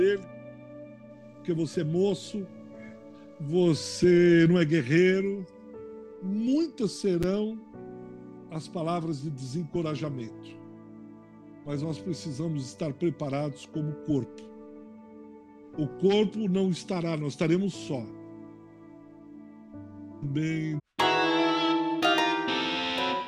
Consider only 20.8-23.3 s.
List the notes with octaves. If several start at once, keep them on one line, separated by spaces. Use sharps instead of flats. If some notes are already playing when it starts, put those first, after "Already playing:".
D#3 E3 E4 F#4 G#4 A#5 C#6
A5
F4 G4 D#5 F5
A#5
C4 A4
F#3 B5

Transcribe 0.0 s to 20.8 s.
ele, porque você é moço, você não é guerreiro. Muitas serão as palavras de desencorajamento mas nós precisamos estar preparados como corpo. O corpo não estará, nós estaremos só. Bem